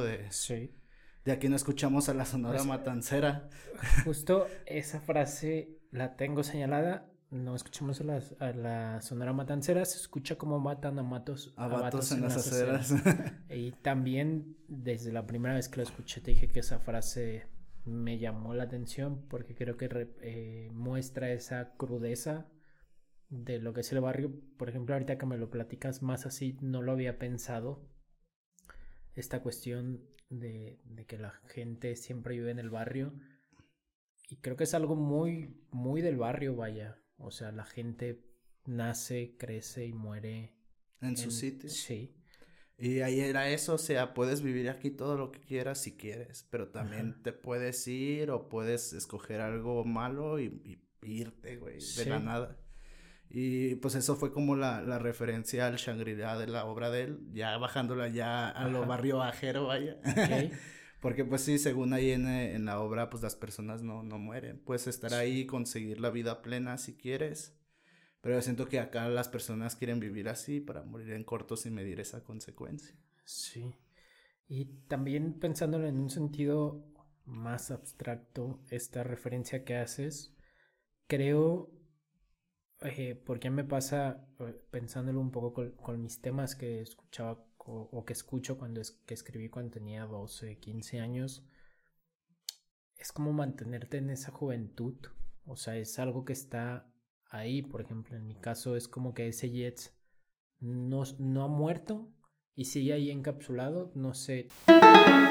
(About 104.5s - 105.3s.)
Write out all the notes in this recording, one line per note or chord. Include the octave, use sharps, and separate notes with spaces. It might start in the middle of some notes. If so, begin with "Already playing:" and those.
E4
A4
G#4
C#4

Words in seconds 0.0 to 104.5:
De, Sí. de aquí no escuchamos a la Sonora Pues, Matancera. Justo esa frase la tengo señalada. No escuchamos a, las- a la Sonora Matancera, se escucha como matan a matos A vatos en las aceras. Y también desde la primera vez que lo escuché te dije que esa frase me llamó la atención porque creo que eh, muestra esa crudeza de lo que es el barrio. Por ejemplo, ahorita que me lo platicas más así, no lo había pensado. Esta cuestión de, de que la gente siempre vive en el barrio. Y creo que es algo muy, muy del barrio, vaya. O sea, la gente nace, crece y muere. en su sitio. Sí. Y ahí era eso, o sea, puedes vivir aquí todo lo que quieras si quieres, pero también Ajá. te puedes ir o puedes escoger algo malo y, y irte, güey, de la nada. Y pues eso fue como la, la referencia al Shangri-La de la obra de él, ya bajándola ya a lo Ajá. barrio ajero, vaya. Ok. Porque pues sí, según ahí en, eh, en la obra, pues las personas no, no mueren. Puedes estar ahí y conseguir la vida plena si quieres. Pero yo siento que acá las personas quieren vivir así para morir en corto sin medir esa consecuencia. Sí. Y también pensándolo en un sentido más abstracto, esta referencia que haces, creo, eh, porque me pasa eh, pensándolo un poco con, con mis temas que escuchaba o, o que escucho cuando es, que escribí cuando tenía 12, 15 años, es como mantenerte en esa juventud, o sea, es algo que está ahí, por ejemplo, en mi caso es como que ese Jets no, no ha muerto y sigue ahí encapsulado, no sé.